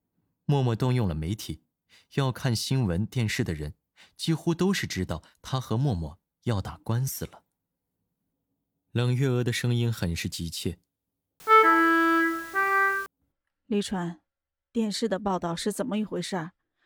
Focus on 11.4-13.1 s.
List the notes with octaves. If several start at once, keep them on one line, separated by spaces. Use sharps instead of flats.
A4
E4
G4